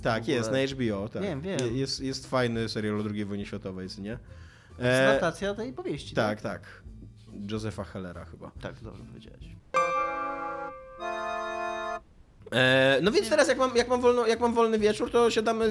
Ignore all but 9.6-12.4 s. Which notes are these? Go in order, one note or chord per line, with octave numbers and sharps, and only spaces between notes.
E3 F3 C5 D6
E3 C#4
A3 F4 D#6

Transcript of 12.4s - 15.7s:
E, no więc teraz jak mam, jak, mam wolno, jak mam wolny wieczór, to siadamy